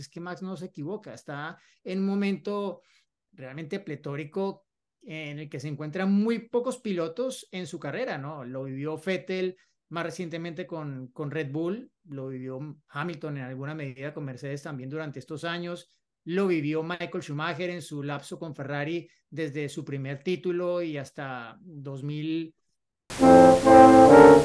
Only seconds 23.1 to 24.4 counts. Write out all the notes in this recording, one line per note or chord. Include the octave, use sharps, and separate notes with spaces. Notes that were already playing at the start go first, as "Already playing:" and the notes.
F2 A2 C4
A2 C4
D#2 D3 A3 C#4 A4 A#4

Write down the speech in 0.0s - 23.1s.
Es que Max no se equivoca, está en un momento realmente pletórico en el que se encuentran muy pocos pilotos en su carrera, ¿no? Lo vivió Vettel más recientemente con, con Red Bull, lo vivió Hamilton en alguna medida con Mercedes también durante estos años, lo vivió Michael Schumacher en su lapso con Ferrari desde su primer título y hasta 2000,